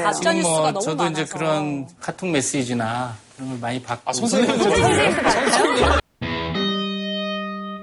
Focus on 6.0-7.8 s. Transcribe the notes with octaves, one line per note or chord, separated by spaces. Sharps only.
E2
G3 D#5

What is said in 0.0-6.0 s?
가짜 지금 뉴스가 뭐 너무 저도 이제 많아서. 그런 카톡 메시지나 그런 걸 많이 받고 아, 선생님은 선생님